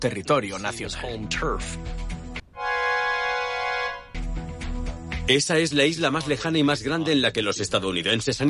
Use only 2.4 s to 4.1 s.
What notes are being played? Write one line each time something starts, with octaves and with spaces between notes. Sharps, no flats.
B4 C#5 F5 F#5 G#5 C6